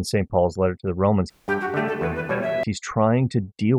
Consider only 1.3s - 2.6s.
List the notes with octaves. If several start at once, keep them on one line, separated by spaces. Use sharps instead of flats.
G2 G4
F#4
D3 A3 G4
A4
E2 B4
B4
B2 G3 C#5
E5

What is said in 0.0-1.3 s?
St. Paul's letter to the Romans.